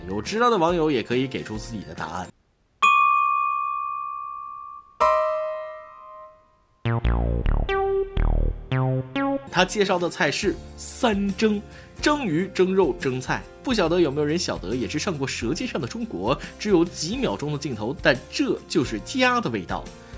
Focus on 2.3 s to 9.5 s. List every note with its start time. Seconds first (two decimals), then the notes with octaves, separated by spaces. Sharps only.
2.82 C#6 D6 D#7
5.00 D#5 B5 C6 D6 E6
6.85 A#2
7.04 A#1
7.45 D1
7.69 G4
8.17 D#1
8.72 C3
9.16 C#4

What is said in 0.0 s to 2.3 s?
有知道的网友也可以给出自己的答案。